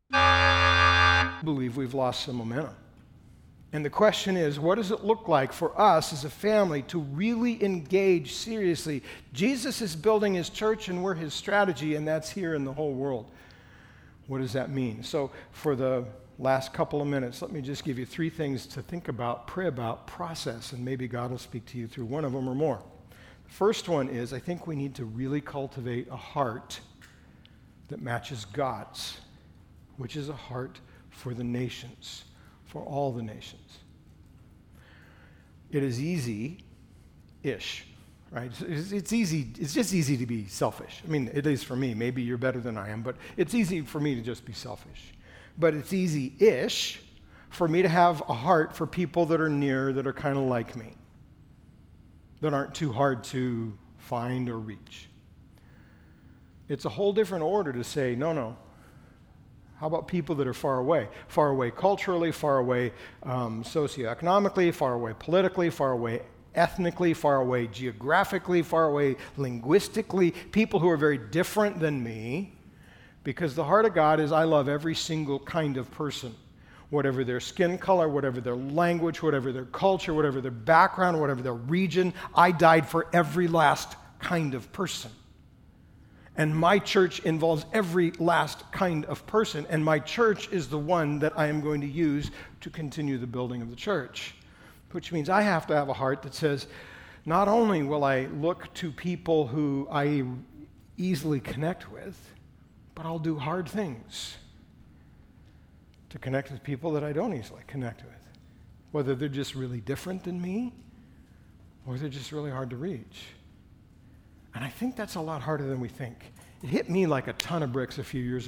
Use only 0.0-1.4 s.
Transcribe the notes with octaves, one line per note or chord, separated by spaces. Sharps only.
F2 C#5 G#5 D6 G6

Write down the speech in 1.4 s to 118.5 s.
believe we've lost some momentum. And the question is, what does it look like for us as a family to really engage seriously? Jesus is building his church, and we're his strategy, and that's here in the whole world. What does that mean? So, for the last couple of minutes, let me just give you three things to think about, pray about, process, and maybe God will speak to you through one of them or more. The first one is I think we need to really cultivate a heart that matches God's. which is a heart for the nations, for all the nations. It is easy ish, right? It's, it's, easy, it's just easy to be selfish. I mean, it is for me. Maybe you're better than I am, but it's easy for me to just be selfish. But it's easy ish for me to have a heart for people that are near, that are kind of like me, that aren't too hard to find or reach. It's a whole different order to say, no, no. How about people that are far away? Far away culturally, far away um, socioeconomically, far away politically, far away ethnically, far away geographically, far away linguistically, people who are very different than me. Because the heart of God is I love every single kind of person, whatever their skin color, whatever their language, whatever their culture, whatever their background, whatever their region. I died for every last kind of person. And my church involves every last kind of person, and my church is the one that I am going to use to continue the building of the church. Which means I have to have a heart that says, not only will I look to people who I easily connect with, but I'll do hard things to connect with people that I don't easily connect with, whether they're just really different than me or they're just really hard to reach. And I think that's a lot harder than we think. It hit me like a ton of bricks a few years